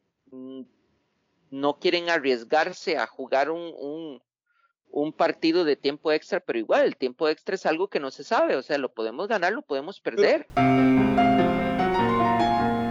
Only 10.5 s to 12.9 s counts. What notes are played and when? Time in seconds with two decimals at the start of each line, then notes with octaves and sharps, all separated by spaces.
10.57 C3 F5
10.78 C4
10.97 C#2
11.17 C3 F5
11.38 F3
11.59 C4
11.79 F#3 F#5
11.94 A#2 A#5
12.09 C6
12.20 F4 A#5
12.39 F4 G#5
12.60 A#2